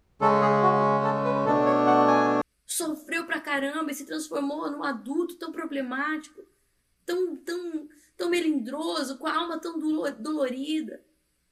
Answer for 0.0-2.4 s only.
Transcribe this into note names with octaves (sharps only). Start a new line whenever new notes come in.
C#3 G#3 C#4 A4
G#4
F#4
A4
B4
B2 A3 D4 A4
C#5
F#5
G#5